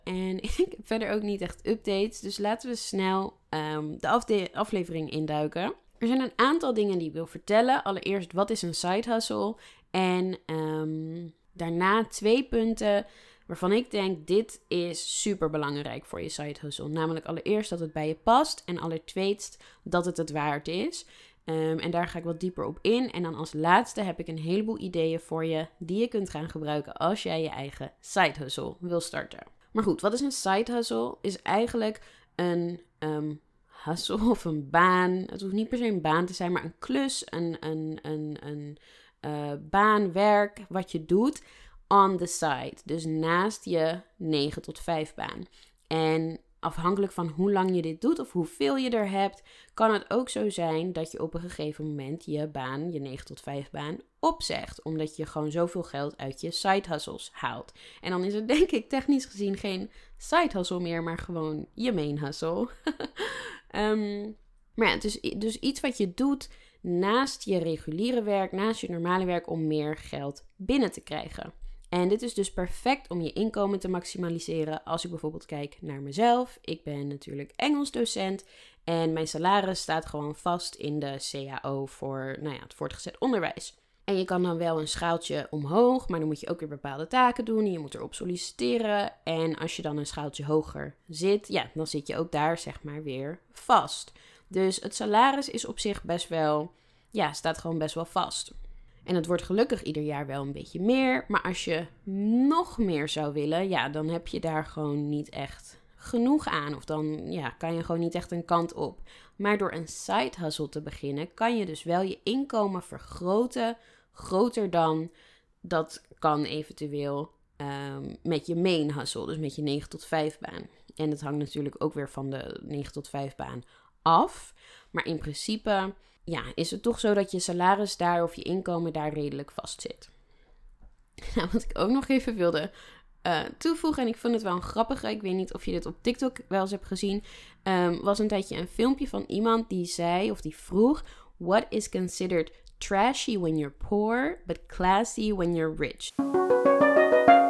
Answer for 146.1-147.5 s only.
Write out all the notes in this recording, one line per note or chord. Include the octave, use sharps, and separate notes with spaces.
C#4
F#4
B4
C#4 C#5
C#4 D5
F#4 D#5
B4 D#5
C#4 F5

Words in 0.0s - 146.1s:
En ik heb verder ook niet echt updates. Dus laten we snel um, de aflevering induiken. Er zijn een aantal dingen die ik wil vertellen. Allereerst, wat is een side hustle? En um, daarna twee punten waarvan ik denk, dit is super belangrijk voor je side hustle. Namelijk allereerst dat het bij je past. En allertweetst dat het het waard is. Um, en daar ga ik wat dieper op in. En dan als laatste heb ik een heleboel ideeën voor je die je kunt gaan gebruiken als jij je eigen side hustle wil starten. Maar goed, wat is een side hustle? Is eigenlijk een um, hustle of een baan. Het hoeft niet per se een baan te zijn, maar een klus, een, een, een, een uh, wat je doet on the side. Dus naast je 9 tot 5 baan. En afhankelijk van hoe lang je dit doet of hoeveel je er hebt, kan het ook zo zijn dat je op een gegeven moment je baan, je 9 tot 5 baan, opzegt. Omdat je gewoon zoveel geld uit je side hustles haalt. En dan is het denk ik technisch gezien geen side hustle meer, maar gewoon je main hustle. um, maar is dus iets wat je doet naast je reguliere werk, naast je normale werk om meer geld binnen te krijgen. En dit is dus perfect om je inkomen te maximaliseren. Als ik bijvoorbeeld kijk naar mezelf. Ik ben natuurlijk Engels docent en mijn salaris staat gewoon vast in de CAO voor nou ja, het voortgezet onderwijs. En je kan dan wel een schaaltje omhoog, maar dan moet je ook weer bepaalde taken doen. Je moet erop solliciteren. En als je dan een schaaltje hoger zit, ja, dan zit je ook daar zeg maar weer vast. Dus het salaris is op zich best wel, ja, staat gewoon best wel vast. En het wordt gelukkig ieder jaar wel een beetje meer. Maar als je nog meer zou willen, ja, dan heb je daar gewoon niet echt genoeg aan. Of dan ja, kan je gewoon niet echt een kant op. Maar door een side hustle te beginnen, kan je dus wel je inkomen vergroten. Groter dan dat kan eventueel um, met je main hustle. Dus met je 9 tot 5 baan. En dat hangt natuurlijk ook weer van de 9 tot 5 baan af. Maar in principe ja, is het toch zo dat je salaris daar of je inkomen daar redelijk vast zit. Nou, wat ik ook nog even wilde uh, toevoegen, en ik vond het wel een grappige, ik weet niet of je dit op TikTok wel eens hebt gezien, um, was een tijdje een filmpje van iemand die zei, of die vroeg, what is considered trashy when you're poor, but classy when you're rich?